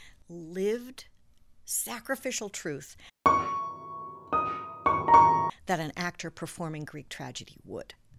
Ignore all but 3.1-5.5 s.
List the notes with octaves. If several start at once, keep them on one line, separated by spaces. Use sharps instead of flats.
C#6
D#6
C#6
A#5
C#6